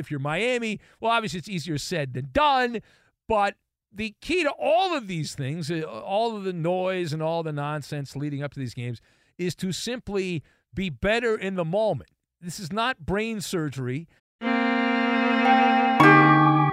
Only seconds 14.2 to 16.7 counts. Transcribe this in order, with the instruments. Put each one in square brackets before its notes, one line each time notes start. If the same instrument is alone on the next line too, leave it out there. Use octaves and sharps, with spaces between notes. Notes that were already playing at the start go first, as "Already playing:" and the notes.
[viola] A#3 C4
[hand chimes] G5
[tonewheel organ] D3 G#5 D6 [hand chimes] D#4 [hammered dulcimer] G4 C#6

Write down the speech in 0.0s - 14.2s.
If you're Miami, well, obviously it's easier said than done. But the key to all of these things, uh, all of the noise and all the nonsense leading up to these games, is to simply be better in the moment. This is not brain surgery.